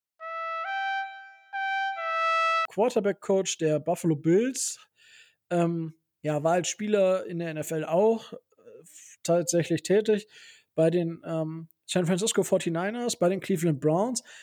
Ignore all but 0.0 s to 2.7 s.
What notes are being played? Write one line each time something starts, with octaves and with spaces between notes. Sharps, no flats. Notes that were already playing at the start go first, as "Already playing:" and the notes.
E5
G5
G5
E5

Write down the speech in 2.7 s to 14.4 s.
Quarterback-Coach der Buffalo Bills, ähm, ja, war als Spieler in der NFL auch äh, tatsächlich tätig. Bei den ähm, San Francisco 49ers, bei den Cleveland Browns.